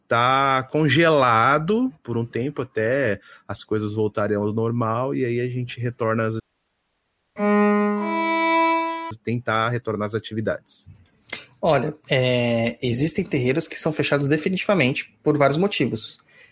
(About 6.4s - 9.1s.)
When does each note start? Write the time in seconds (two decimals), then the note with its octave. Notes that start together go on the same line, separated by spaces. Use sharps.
7.38 G#3
8.00 E4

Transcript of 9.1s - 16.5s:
tentar retornar às atividades. Olha, é, existem terreiros que são fechados definitivamente por vários motivos.